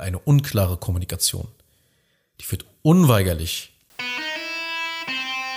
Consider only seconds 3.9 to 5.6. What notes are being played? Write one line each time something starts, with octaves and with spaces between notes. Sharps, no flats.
B3
D#4
E4
C4